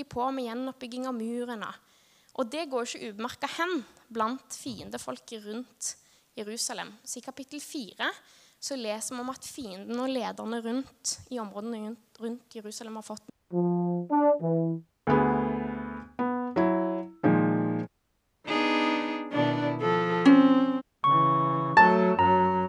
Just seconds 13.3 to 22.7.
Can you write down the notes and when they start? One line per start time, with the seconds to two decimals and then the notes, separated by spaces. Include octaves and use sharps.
13.52 F3
14.09 D4
14.41 E3
15.07 D2 A3 B3 G#4
16.19 B3
16.56 F#3 E4
17.23 A#2 D#3 F3 G#3
18.47 B3 D4 D#4 G#4
19.32 B2 D#3 D4 E4 D5
19.81 F3 A4
20.25 C4 C#4
21.04 C#3 E3 C#6
21.77 F#3 A3 A5
22.19 F#2 F#3 A#5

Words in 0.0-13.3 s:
de på med gjenoppbygging av murene. Og det går ikke ubemerka hen blant fiendefolket rundt Jerusalem. Så i kapittel 4 så leser vi om at fienden og lederne rundt i områdene rundt, Jerusalem har fått